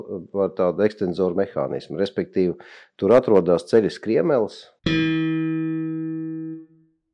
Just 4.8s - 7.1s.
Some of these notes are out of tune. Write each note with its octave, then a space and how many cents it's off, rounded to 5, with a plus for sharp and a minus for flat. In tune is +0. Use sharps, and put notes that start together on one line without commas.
E3 -45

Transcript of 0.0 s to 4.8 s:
par tādu ekstenzoru mehānismu. Respektīvi, tur atrodas ceļa skriemelis,